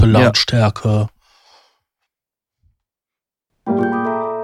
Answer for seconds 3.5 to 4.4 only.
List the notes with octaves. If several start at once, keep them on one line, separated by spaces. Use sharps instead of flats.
A2 G3 A#3 G5
A#2 G#4 G5 G6
B5 D6 D#6
A4 E5 A#5